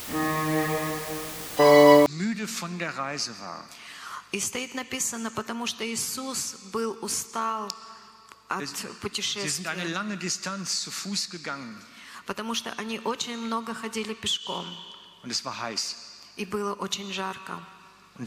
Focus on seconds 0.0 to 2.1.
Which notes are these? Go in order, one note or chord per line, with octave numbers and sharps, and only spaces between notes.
D#3
D3 B5 C#6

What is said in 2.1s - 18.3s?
müde von der Reise war, И стоит написано, потому что Иисус был устал от путешествия, потому что они очень много ходили пешком, und es war heiß. и было очень жарко. Und